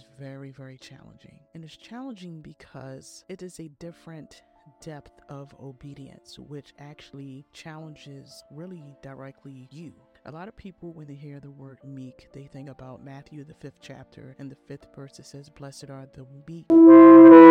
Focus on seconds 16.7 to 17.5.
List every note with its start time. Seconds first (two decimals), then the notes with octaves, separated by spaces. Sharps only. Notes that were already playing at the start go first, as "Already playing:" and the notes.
Already playing: E4
16.86 C5
17.23 C5
17.30 B4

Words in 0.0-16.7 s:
very, very challenging. And it's challenging because it is a different depth of obedience, which actually challenges really directly you. A lot of people, when they hear the word meek, they think about Matthew, the fifth chapter, and the fifth verse that says, Blessed are the meek,